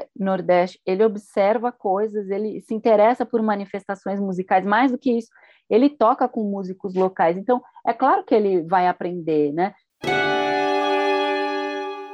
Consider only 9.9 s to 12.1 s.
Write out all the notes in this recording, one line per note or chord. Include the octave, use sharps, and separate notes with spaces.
D4 G4 E5 F#5 G#5